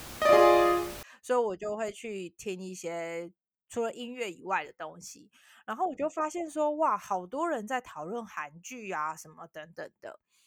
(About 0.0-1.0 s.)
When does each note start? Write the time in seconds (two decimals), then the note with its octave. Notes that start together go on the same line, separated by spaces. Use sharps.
0.22 D#5
0.25 D5
0.29 F4
0.33 G#4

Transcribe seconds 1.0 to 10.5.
所以我就会去听一些除了音乐以外的东西，然后我就发现说，哇，好多人在讨论韩剧啊什么等等的，